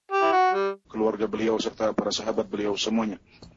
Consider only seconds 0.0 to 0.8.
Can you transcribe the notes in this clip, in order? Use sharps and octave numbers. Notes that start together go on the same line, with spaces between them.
G4
E4
F#4
G3